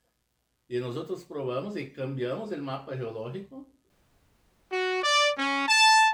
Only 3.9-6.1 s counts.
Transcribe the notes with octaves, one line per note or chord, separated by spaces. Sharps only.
F#4
D5
C#4
A5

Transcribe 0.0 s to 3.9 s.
Y nosotros probamos y cambiamos el mapa geológico,